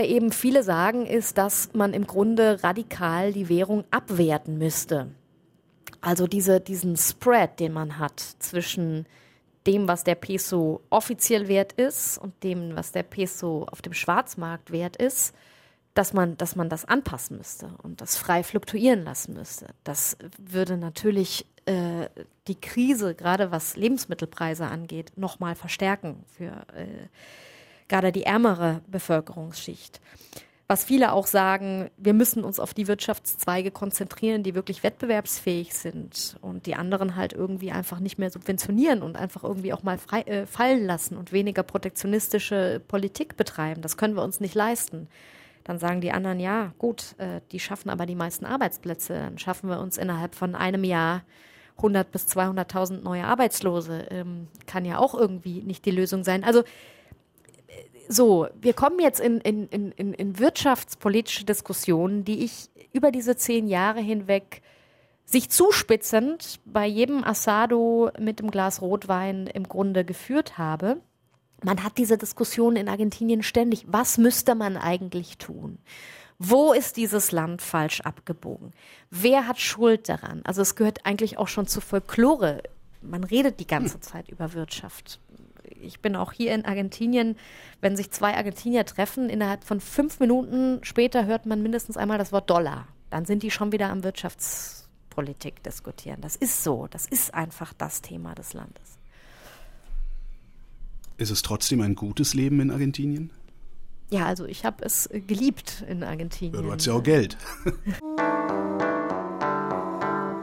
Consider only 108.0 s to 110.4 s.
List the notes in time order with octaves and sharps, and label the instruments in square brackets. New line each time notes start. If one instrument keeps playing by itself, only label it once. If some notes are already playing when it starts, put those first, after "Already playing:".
Already playing: [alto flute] D#4
[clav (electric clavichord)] E3 A3 D4
G2
E3 A3 D4
[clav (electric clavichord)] F#2 [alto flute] E4
[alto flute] F4
E4
[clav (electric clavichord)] D3 G3
F#2
D3 G3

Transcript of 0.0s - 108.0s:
eben viele sagen, ist, dass man im Grunde radikal die Währung abwerten müsste. Also diese, diesen Spread, den man hat zwischen dem, was der Peso offiziell wert ist und dem, was der Peso auf dem Schwarzmarkt wert ist, dass man, dass man das anpassen müsste und das frei fluktuieren lassen müsste. Das würde natürlich äh, die Krise, gerade was Lebensmittelpreise angeht, nochmal verstärken für äh, gerade die ärmere Bevölkerungsschicht. Was viele auch sagen, wir müssen uns auf die Wirtschaftszweige konzentrieren, die wirklich wettbewerbsfähig sind und die anderen halt irgendwie einfach nicht mehr subventionieren und einfach irgendwie auch mal frei, äh, fallen lassen und weniger protektionistische Politik betreiben. Das können wir uns nicht leisten. Dann sagen die anderen, ja, gut, äh, die schaffen aber die meisten Arbeitsplätze. Dann schaffen wir uns innerhalb von einem Jahr 100 bis 200.000 neue Arbeitslose. Ähm, kann ja auch irgendwie nicht die Lösung sein. Also so, wir kommen jetzt in, in, in, in wirtschaftspolitische Diskussionen, die ich über diese zehn Jahre hinweg sich zuspitzend bei jedem Asado mit dem Glas Rotwein im Grunde geführt habe. Man hat diese Diskussion in Argentinien ständig. Was müsste man eigentlich tun? Wo ist dieses Land falsch abgebogen? Wer hat Schuld daran? Also es gehört eigentlich auch schon zu Folklore. Man redet die ganze Zeit über Wirtschaft ich bin auch hier in Argentinien, wenn sich zwei Argentinier treffen, innerhalb von fünf Minuten später hört man mindestens einmal das Wort Dollar. Dann sind die schon wieder am Wirtschaftspolitik diskutieren. Das ist so. Das ist einfach das Thema des Landes. Ist es trotzdem ein gutes Leben in Argentinien? Ja, also ich habe es geliebt in Argentinien. Du hast ja auch Geld.